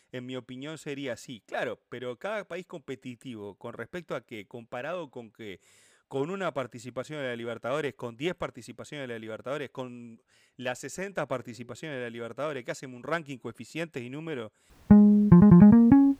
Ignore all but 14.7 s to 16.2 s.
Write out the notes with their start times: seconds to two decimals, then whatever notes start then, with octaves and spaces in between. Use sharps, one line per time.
14.91 G#3
15.32 F3
15.42 G#3
15.51 F3
15.62 G#3
15.72 A#3
15.92 C#4